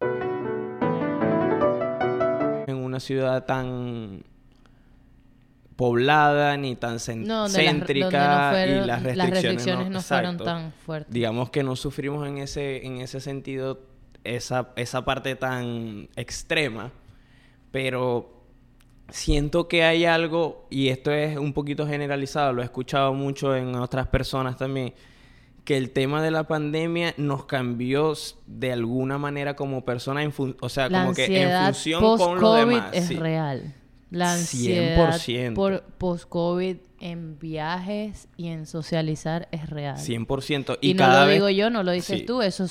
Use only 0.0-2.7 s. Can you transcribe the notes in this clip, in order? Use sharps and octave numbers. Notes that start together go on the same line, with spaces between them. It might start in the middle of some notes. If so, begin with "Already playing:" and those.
B2 A3 B4
F#4
B2 A3
A2 E3 A3 B3
D4
A2 E3 A3 E4
E4
F#4
A4
B2 B3 D5
E5
B2 B3 F#5
E5
D3 A3 E5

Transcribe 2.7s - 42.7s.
en una ciudad tan poblada ni tan No, las- céntrica no fueron- y las restricciones, no fueron exacto. tan fuertes. Digamos que no sufrimos en ese, en ese sentido esa, esa parte tan extrema, pero siento que hay algo, y esto es un poquito generalizado, lo he escuchado mucho en otras personas también, que el tema de la pandemia nos cambió de alguna manera como persona, en fun- o sea, la como que en función con lo demás. es sí. real. La ansiedad 100%. por post-COVID en viajes y en socializar es real. 100%. Y, Y, no cada lo vez- digo yo, no lo dices Sí. tú, esos